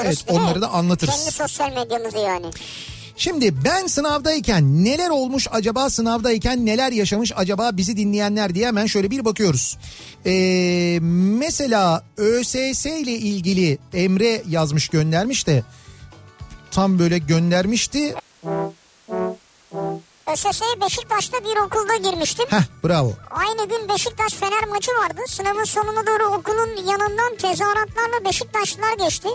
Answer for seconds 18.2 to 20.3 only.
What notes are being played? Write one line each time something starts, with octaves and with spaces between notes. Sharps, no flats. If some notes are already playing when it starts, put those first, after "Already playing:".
E3 G3
F#3 A3
E3 G3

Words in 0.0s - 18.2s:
Evet, onları da anlatırız. Kendi sosyal medyamızı yani. Şimdi ben sınavdayken neler olmuş acaba sınavdayken neler yaşamış acaba bizi dinleyenler diye hemen şöyle bir bakıyoruz. Ee, mesela ÖSS ile ilgili Emre yazmış göndermiş de tam böyle göndermişti.